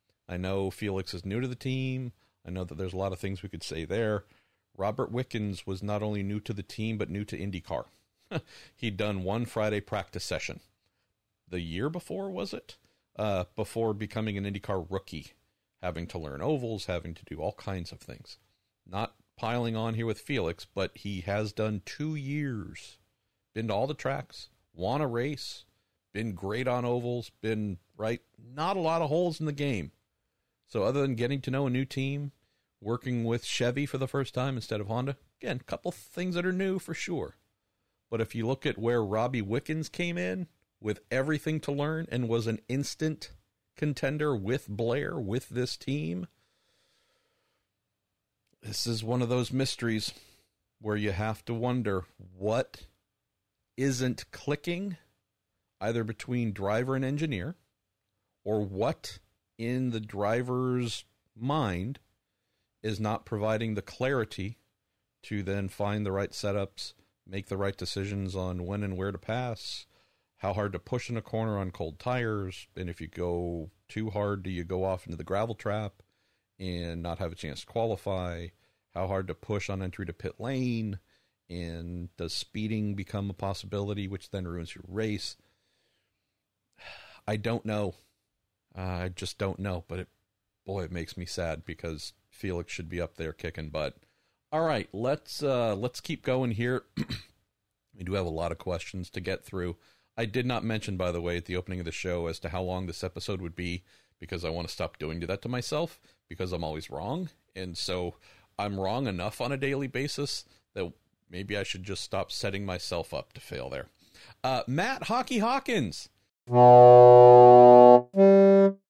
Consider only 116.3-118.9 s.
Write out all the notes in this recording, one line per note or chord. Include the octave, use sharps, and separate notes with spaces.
B2
G3